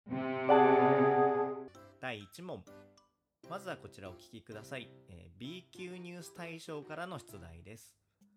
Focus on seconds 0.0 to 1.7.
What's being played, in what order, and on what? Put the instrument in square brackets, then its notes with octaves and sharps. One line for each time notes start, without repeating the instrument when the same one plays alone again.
[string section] C3
[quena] G#4 [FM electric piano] D5 F#5 A5